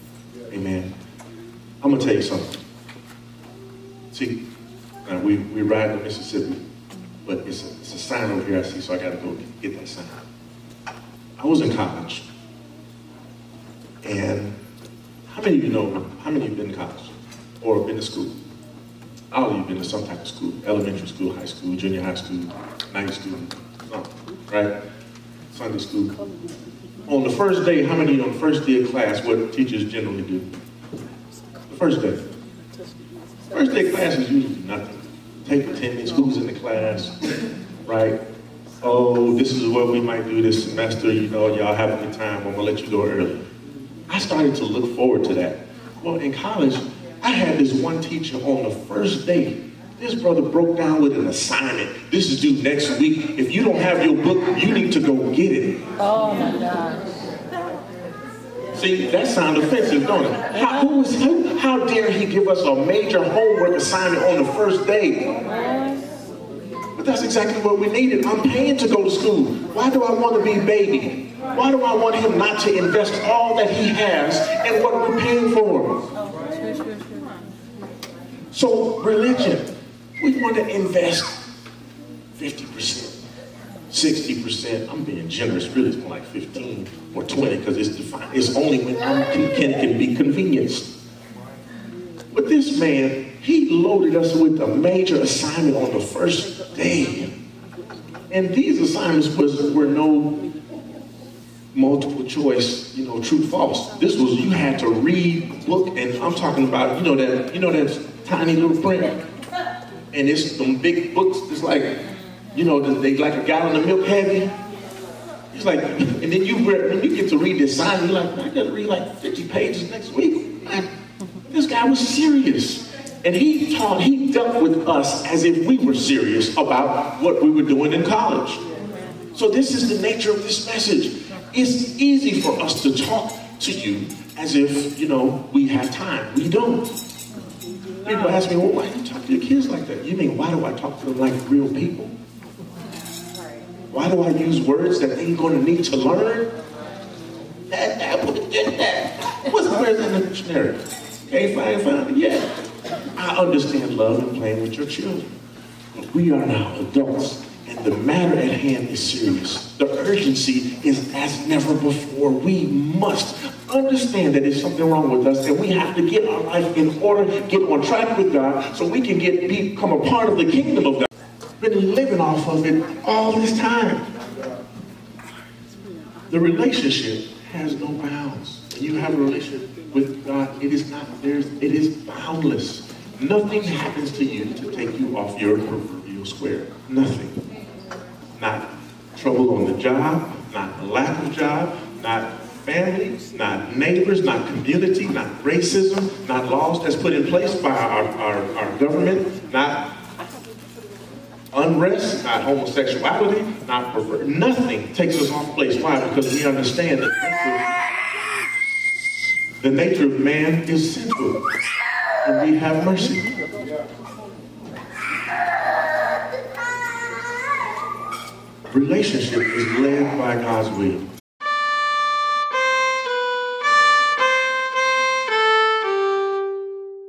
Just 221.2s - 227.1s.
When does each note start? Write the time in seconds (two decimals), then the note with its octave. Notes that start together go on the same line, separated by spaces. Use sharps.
221.43 D5
222.53 C5
223.08 B4
223.63 D5
224.19 C5
224.75 C5
225.30 A4
225.85 G4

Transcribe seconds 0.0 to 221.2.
Amen. I'm gonna tell you something. See, now we we ride the Mississippi, but it's a, it's a sign over here I see, so I gotta go get that sign. I was in college, and how many of you know? How many of you been to college or been to school? All of you been to some type of school, elementary school, high school, junior high school, night school, something, right? Sunday school. On the first day, how many on the first day of class, what teachers generally do? The first day. First day class is usually nothing. Take attendance, who's in the class, right? Oh, this is what we might do this semester, you know, y'all have a good time, I'm gonna let you go early. I started to look forward to that. Well, in college, I had this one teacher on the first day. This brother broke down with an assignment. This is due next week. If you don't have your book, you need to go get it. Oh my gosh. See, that sounds offensive, don't it? How, who was, how, how dare he give us a major homework assignment on the first day? But that's exactly what we needed. I'm paying to go to school. Why do I want to be baby? Why do I want him not to invest all that he has in what we're paying for? Oh, so, religion, we want to invest 50%, 60%. I'm being generous, really, it's more like 15 or 20 because it's. It's only when I'm can, can, can be convenienced. But this man, he loaded us with a major assignment on the first day. And these assignments was, were no multiple choice, you know, true, false. This was you had to read book, and I'm talking about, you know, that you know that tiny little print, and it's some big books. It's like, you know, they like a gallon of milk heavy. It's like, and then you read, when you get to read this sign, you're like, I got to read like 50 pages next week. Man, this guy was serious. And he taught, he dealt with us as if we were serious about what we were doing in college. So this is the nature of this message. It's easy for us to talk to you as if, you know, we have time. We don't. People ask me, well, why do you talk to your kids like that? You mean, why do I talk to them like real people? Why do I use words that they're going to need to learn? That, that, that. What's where's that in the dictionary? Can't find, find it yet. I understand love and playing with your children. But we are now adults, the matter at hand is serious. The urgency is as never before. We must understand that there's something wrong with us, and we have to get our life in order, get on track with God, so we can get become a part of the kingdom of God. Been living off of it all this time. The relationship has no bounds. When you have a relationship with God, it is not there's it is boundless. Nothing happens to you to take you off your proverbial square. Nothing. Not trouble on the job, not lack of job, not families, not neighbors, not community, not racism, not laws that's put in place by our, our, our government, not unrest, not homosexuality, not pervert. Nothing takes us off place. Why? Because we understand that the nature of man is sinful, and we have mercy. Relationship is led by God's will.